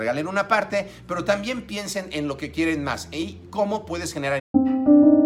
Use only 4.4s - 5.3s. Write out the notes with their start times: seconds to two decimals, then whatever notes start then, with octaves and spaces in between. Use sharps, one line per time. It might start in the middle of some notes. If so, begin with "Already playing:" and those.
4.54 C4
4.86 D4
5.03 D#4